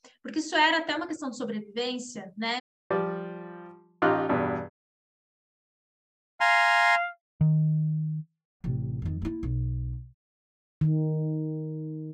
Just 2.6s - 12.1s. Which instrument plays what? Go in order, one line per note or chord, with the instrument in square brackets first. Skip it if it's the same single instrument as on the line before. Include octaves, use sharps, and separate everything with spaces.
[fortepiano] F3 G3 D5
A1 D#4 F4 G4 F6 F#6
E2 G2 B2
[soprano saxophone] F5 [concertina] G#5 A#5 C6
[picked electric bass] D#3
[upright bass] A1 C3
F2 D#3
A#3 E4
B1
[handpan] D#3